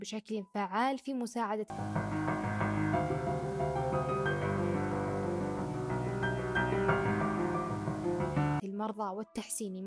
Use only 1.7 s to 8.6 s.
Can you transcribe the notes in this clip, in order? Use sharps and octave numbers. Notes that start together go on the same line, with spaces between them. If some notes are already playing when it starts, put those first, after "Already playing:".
Already playing: G#1 G5
G#2
G#1
D#3
G#1
G#2
G#1
D#3
D2 F5
C3
D2 F5
G3
D2 F5
C3 G5
D2 D#6
G3 D#6
G1 G6
G2
F3
D3
G1
G2
F3
D3
B1
B2
B1
G3
B1 G6
B2
B1 G6
G3
G#1 F6
G#2
G#1 D6
F3
G#1 D6
G#2
G#1
F3
D2
D3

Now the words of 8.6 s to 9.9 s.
المرضى والتحسين